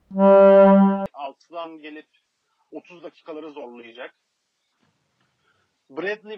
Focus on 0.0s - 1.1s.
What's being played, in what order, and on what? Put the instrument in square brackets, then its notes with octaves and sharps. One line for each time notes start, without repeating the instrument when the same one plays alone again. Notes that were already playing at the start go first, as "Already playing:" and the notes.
[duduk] G3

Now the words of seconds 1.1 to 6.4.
6'dan gelip 30 dakikaları zorlayacak. Bradley